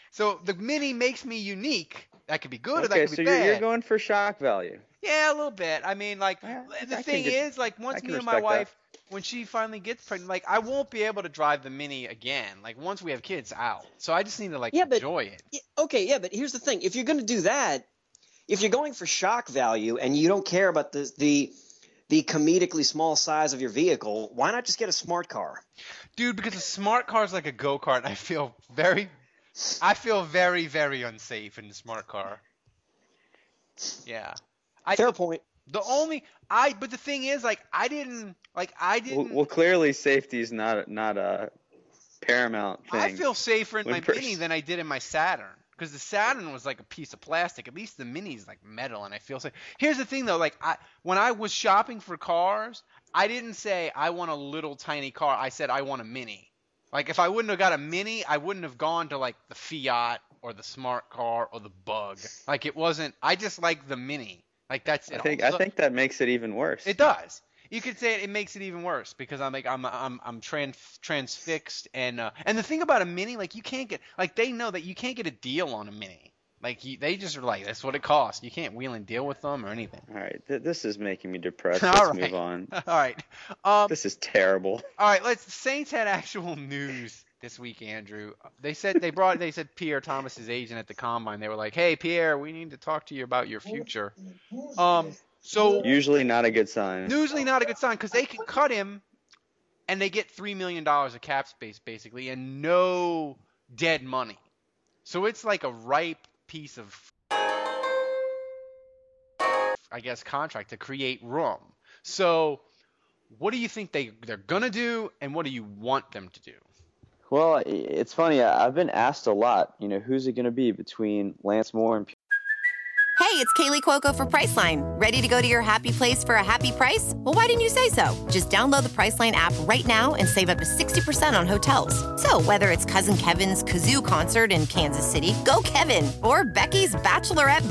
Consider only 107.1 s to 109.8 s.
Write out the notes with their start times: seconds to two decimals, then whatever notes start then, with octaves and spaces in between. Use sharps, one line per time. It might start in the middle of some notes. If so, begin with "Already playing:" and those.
107.31 D#3 F#3 A3 C4 G#4
107.49 A4
107.65 C5
107.83 C5
109.40 D#3 F#3 C4 F#4
109.53 G#4